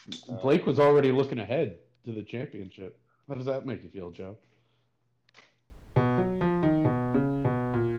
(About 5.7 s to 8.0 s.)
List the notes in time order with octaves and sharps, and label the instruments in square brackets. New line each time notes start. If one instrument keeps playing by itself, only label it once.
[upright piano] B2
F#3
F3
D#3
B2
C#3
B2
A#2